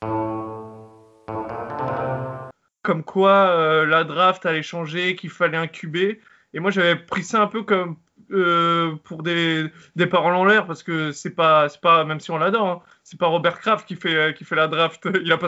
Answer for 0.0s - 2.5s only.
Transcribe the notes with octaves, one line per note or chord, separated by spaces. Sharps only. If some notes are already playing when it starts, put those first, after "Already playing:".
A2
A2
A#2
D3
C3
A#2
C3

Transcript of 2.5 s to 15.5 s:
comme quoi euh, la draft allait changer, qu'il fallait QB. Et moi, j'avais pris ça un peu comme euh, pour des, des paroles en l'air, parce que c'est pas, pas, même si on l'adore, hein, c'est pas Robert Kraft qui fait, qui fait la draft, il a pas